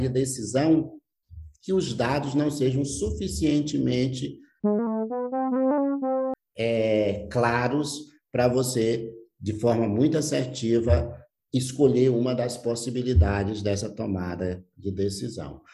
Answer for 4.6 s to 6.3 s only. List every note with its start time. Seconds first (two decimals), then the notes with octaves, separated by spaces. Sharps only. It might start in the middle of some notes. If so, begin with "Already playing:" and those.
4.64 G#3
4.79 A#3
4.87 A3
5.10 B3
5.32 C4
5.51 B3
5.56 C4
5.71 D4
5.78 C#4
6.02 C4